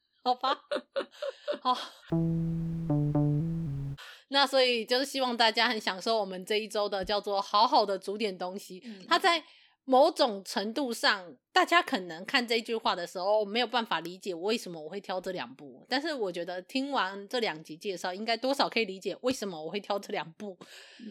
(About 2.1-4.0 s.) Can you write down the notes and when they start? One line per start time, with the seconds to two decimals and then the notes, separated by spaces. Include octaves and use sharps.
2.12 E3
2.90 D3
3.15 D3
3.41 E3
3.66 C#3